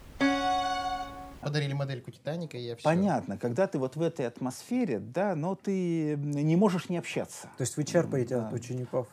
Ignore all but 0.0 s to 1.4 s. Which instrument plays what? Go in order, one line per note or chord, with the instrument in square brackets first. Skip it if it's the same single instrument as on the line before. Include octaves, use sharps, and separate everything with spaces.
[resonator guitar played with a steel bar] C#4 [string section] F#5